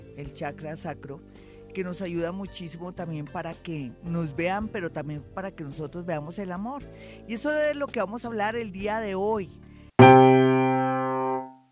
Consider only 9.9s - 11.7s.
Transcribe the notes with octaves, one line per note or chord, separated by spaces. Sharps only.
C3 G5